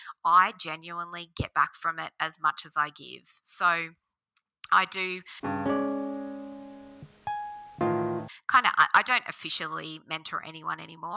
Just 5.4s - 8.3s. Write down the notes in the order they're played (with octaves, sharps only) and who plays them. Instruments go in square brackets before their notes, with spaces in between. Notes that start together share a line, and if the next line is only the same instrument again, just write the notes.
[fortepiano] G2 C#3
[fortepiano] G#3 [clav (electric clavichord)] C#4 D5
[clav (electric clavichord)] G#5
[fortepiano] A2 D#3 E3 [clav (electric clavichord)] F4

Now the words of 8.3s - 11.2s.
kind of I I don't officially mentor anyone anymore.